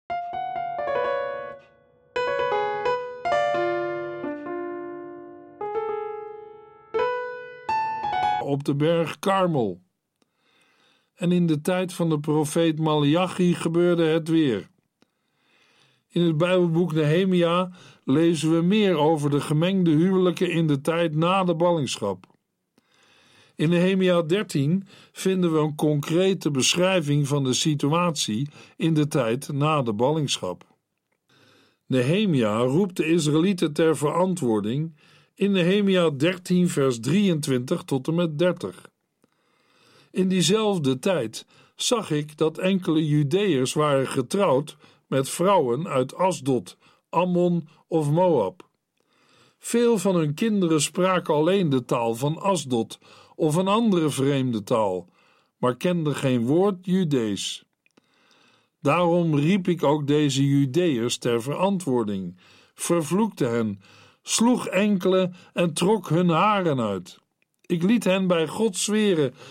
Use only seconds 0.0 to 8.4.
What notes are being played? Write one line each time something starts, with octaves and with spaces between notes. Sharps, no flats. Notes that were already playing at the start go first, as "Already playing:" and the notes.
F5
F#5
F5
D5
C#5
B4
C#5
B4
C#5
B4
G#4
B4
F5
D5
F4
D4
F4
G#4
A4
G#4
A4
B4
A5
G#5
F#5
G#5